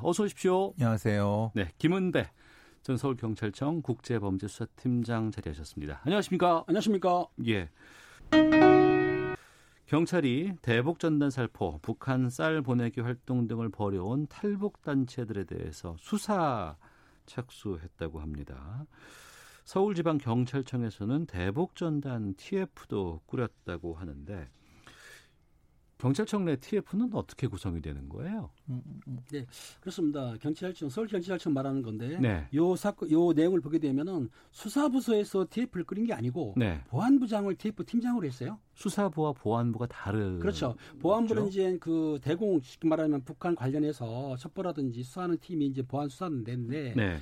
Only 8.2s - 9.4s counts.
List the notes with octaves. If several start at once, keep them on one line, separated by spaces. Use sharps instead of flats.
D#4
D#4
F#4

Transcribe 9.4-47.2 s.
경찰이 대북 전단 살포, 북한 쌀 보내기 활동 등을 벌여온 탈북 단체들에 대해서 수사 착수했다고 합니다. 서울지방경찰청에서는 대북 전단 TF도 꾸렸다고 하는데 경찰청 내 TF는 어떻게 구성이 되는 거예요? 음, 음, 음. 네, 그렇습니다. 경찰청, 서울 경찰청 말하는 건데, 네. 요 사건, 요 내용을 보게 되면은 수사부서에서 TF를 끓인 게 아니고 네. 보안부장을 TF 팀장으로 했어요. 수사부와 보안부가 다른 그렇죠. 보안부는 그렇죠? 이제 그 대공 쉽게 말하면 북한 관련해서 첩보라든지 수사하는 팀이 이제 보안 수사는 되는데 네.